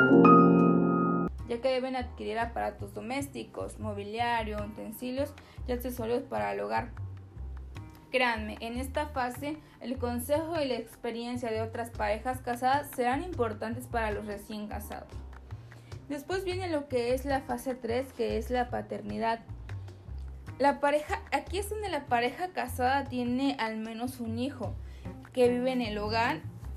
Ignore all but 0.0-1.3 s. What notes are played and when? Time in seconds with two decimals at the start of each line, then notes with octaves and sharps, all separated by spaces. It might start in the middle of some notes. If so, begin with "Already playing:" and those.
Already playing: C3 F6
0.09 F3 A#3 C#4
0.25 D#6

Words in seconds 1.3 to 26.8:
ya que deben adquirir aparatos domésticos, mobiliario, utensilios y accesorios para el hogar. Créanme, en esta fase el consejo y la experiencia de otras parejas casadas serán importantes para los recién casados. Después viene lo que es la fase 3, que es la paternidad. La pareja, aquí es donde la pareja casada tiene al menos un hijo que vive en el hogar